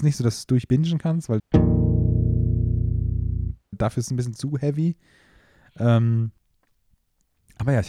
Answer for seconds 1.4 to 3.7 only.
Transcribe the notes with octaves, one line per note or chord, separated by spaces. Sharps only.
A#1 F2 A#2 D#3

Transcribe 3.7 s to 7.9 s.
dafür ist es ein bisschen zu heavy. Ähm, aber ja, ich,